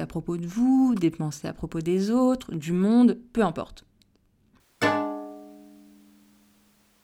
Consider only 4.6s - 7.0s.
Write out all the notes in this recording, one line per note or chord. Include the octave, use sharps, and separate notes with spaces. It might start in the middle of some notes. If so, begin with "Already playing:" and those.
G#3 D4 F#5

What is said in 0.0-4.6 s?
propos de vous, des pensées à propos des autres, du monde, peu importe.